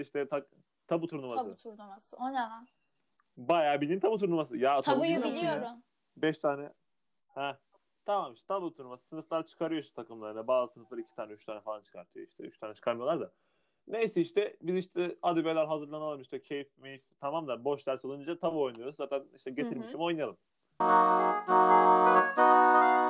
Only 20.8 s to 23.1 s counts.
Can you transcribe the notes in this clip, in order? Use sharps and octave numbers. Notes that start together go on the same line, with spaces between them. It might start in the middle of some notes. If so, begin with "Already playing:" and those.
Already playing: F#3 A#3 D#4
F#4
G#4
F#3 A#3 D#4 F#4
G#4
B4
C#5
B3 D#4 F#4 D#5
D#5
F5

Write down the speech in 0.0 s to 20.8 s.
işte ta- tabu turnuvası. Tabu turnuvası. O ne lan? Bayağı bildiğin tabu turnuvası. Ya tabu Tabuyu bilmiyor musun ya? biliyorum. Beş tane. Ha. Tamam işte tabu turnuvası. Sınıflar çıkarıyor işte takımlarına. Bazı sınıflar iki tane, üç tane falan çıkartıyor işte. Üç tane çıkarmıyorlar da. Neyse işte biz işte hadi beyler hazırlanalım işte keyif meyif tamam da boş ders olunca tabu oynuyoruz. Zaten işte getirmişim oynayalım.